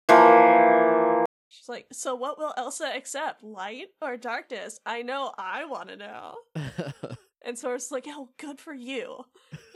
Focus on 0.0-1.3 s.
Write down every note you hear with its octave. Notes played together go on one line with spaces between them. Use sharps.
E3 F3 A#3